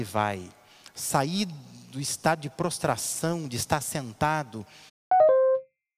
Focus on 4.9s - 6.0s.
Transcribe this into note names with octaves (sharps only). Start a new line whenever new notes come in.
F#5
D#5
C5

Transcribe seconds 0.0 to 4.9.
vai, sair do estado de prostração, de estar sentado